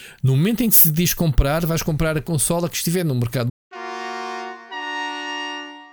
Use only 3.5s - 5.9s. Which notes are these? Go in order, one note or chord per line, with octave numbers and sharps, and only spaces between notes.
A#3 F4 F#4
D4 F#4 A#5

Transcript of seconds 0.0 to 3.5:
No momento em que se diz comprar, vais comprar a consola que estiver no mercado